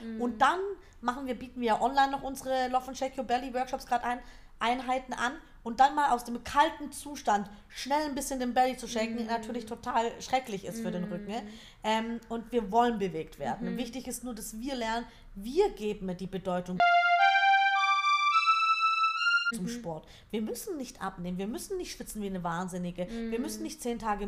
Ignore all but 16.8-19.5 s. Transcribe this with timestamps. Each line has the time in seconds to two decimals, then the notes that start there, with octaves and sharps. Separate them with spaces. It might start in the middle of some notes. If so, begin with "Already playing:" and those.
Already playing: F5
17.18 G5
17.75 D6
18.02 D6
18.31 E6
19.16 F6